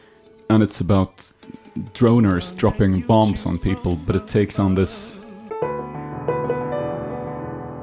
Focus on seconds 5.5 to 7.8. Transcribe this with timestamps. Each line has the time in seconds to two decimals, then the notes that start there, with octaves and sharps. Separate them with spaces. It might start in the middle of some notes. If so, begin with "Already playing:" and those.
5.51 A4
5.62 D2 B4
5.79 B3
5.95 D3
6.12 E1
6.28 D2 B4
6.44 B3
6.50 B4
6.61 D3
6.72 D5
6.77 E1
6.93 D2
7.10 B3
7.27 D3
7.43 E1